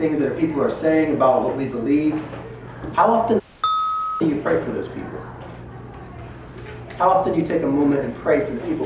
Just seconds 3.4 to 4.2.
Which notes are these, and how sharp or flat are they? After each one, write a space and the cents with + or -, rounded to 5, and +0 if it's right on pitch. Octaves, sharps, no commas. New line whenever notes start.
D#6 +40